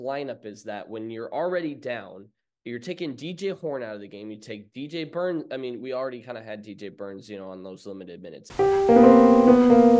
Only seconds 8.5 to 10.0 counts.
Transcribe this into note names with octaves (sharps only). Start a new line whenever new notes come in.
G4
A#3
B3
C4
B3
A#3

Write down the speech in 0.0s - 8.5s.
lineup is that when you're already down? You're taking DJ Horne out of the game. You take DJ Burns. I mean, we already kind of had DJ Burns, you know, on those limited minutes